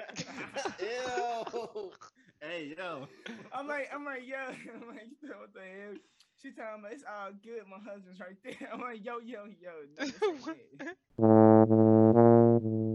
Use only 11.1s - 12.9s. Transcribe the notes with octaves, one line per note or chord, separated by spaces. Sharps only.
A2
A2
A#2
A2